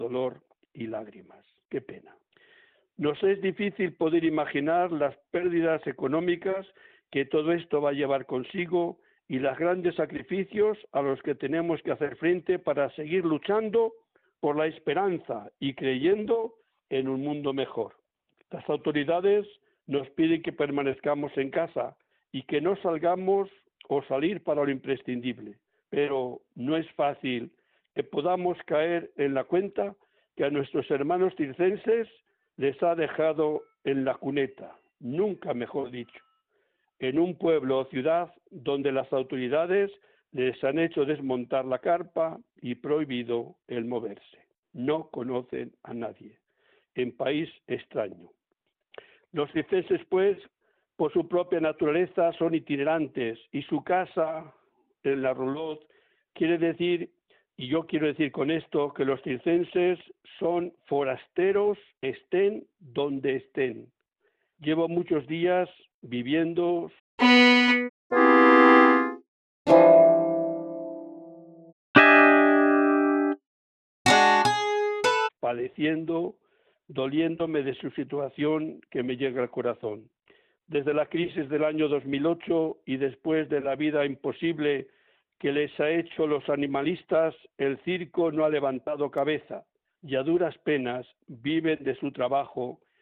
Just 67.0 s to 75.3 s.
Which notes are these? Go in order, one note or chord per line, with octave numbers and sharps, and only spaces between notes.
B3 B4
B3 C4 E4 F4 G4 G#4
E3 F3 G3 D4
D4 G4 D#5 E5 G#5
G#3 D4 F#4
G#4
A4 B4